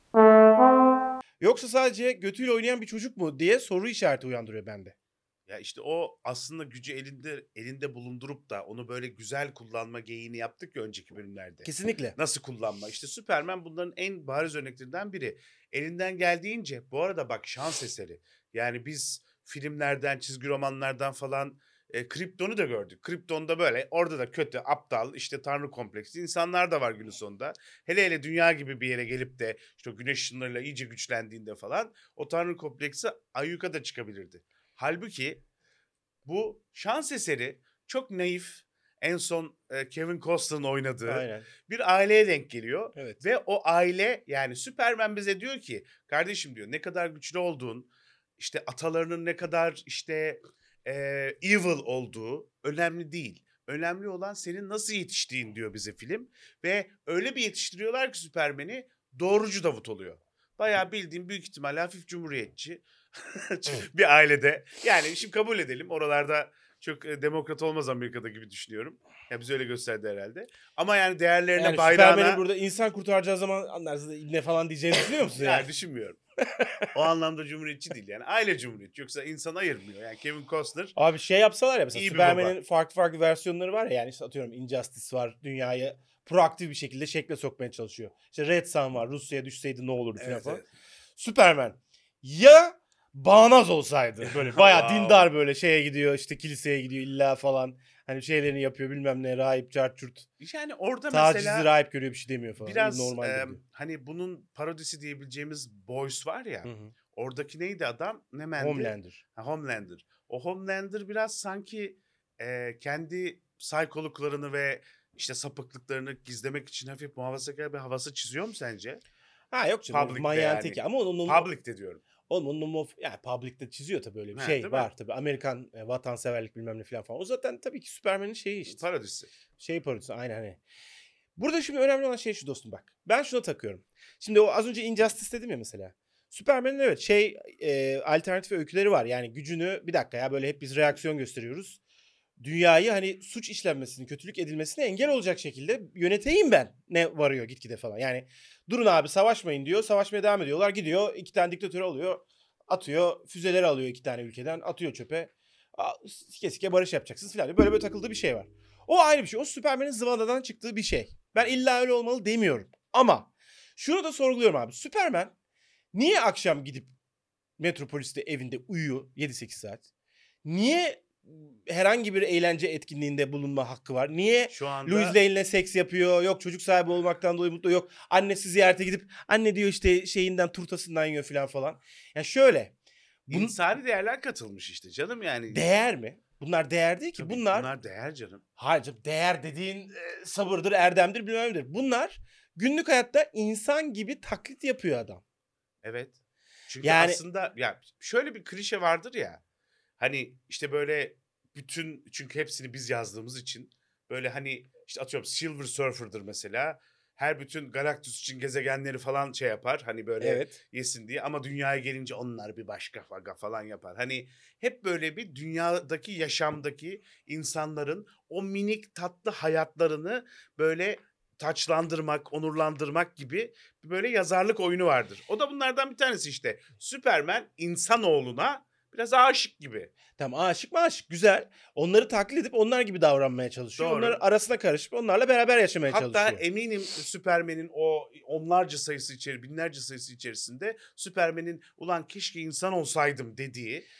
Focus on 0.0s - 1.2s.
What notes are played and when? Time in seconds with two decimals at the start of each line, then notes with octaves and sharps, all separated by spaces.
0.15 A3
0.59 C4